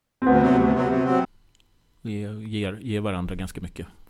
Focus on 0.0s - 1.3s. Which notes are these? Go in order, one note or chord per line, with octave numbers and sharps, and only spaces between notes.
C4
D2 B3
C3 F#3
D2
C3 F#3
C3
F#3 C4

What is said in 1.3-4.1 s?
vi ger, ger varandra ganska mycket.